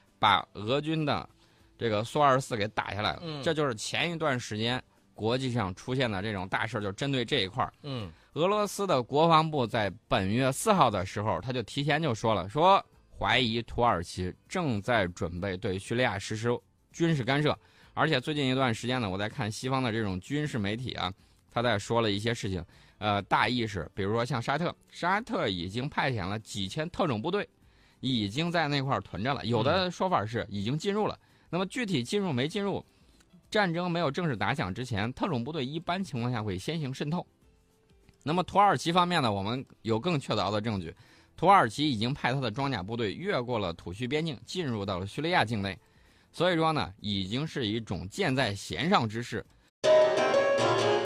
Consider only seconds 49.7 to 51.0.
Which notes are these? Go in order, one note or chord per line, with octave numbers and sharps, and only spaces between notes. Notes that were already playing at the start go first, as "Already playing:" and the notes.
D3 F#3 E4 D#5
G4
D3 D#3 A3 A#3 C4 G5
C#5
B2 D3 D#3 G3 E4 F4
A#2 F3 F#3 A#3 G#4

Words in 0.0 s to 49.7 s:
把俄军的这个苏二四给打下来了。嗯这就是前一段时间国际上出现的这种大事儿，就针对这一块儿。嗯俄罗斯的国防部在本月四号的时候，他就提前就说了，说怀疑土耳其正在准备对叙利亚实施军事干涉，而且最近一段时间呢，我在看西方的这种军事媒体啊，他在说了一些事情，呃，大意是，比如说像沙特，沙特已经派遣了几千特种部队，已经在那块儿屯着了，有的说法是已经进入了，那么具体进入没进入，战争没有正式打响之前，特种部队一般情况下会先行渗透。那么土耳其方面呢，我们有更确凿的证据，土耳其已经派他的装甲部队越过了土叙边境，进入到了叙利亚境内，所以说呢，已经是一种箭在弦上之势。